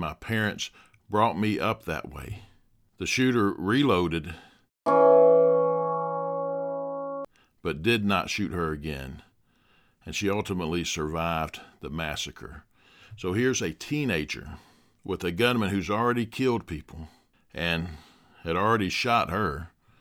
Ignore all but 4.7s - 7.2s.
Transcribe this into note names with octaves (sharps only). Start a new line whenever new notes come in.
E3 C#4